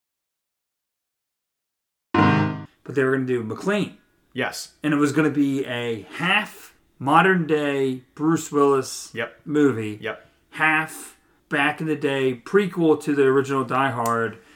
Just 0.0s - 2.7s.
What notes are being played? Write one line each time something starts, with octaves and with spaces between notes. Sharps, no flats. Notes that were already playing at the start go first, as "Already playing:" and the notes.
G#2 C3 D#3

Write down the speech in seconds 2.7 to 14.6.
but they were going to do McClane, Yes. and it was going to be a half modern day Bruce Willis Yep. movie, Yep. half back in the day prequel to the original Die Hard